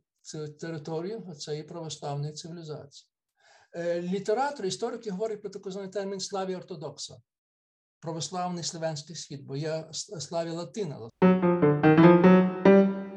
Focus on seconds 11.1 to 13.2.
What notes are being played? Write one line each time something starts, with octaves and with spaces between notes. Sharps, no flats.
F#3
F3
D3
D#3
E3
F3
F#3
G3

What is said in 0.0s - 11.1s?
територією цієї православної цивілізації. Е, літератори, історики говорять про такий званий термін славі ортодокса, православний славянський світ, бо є славі Латина.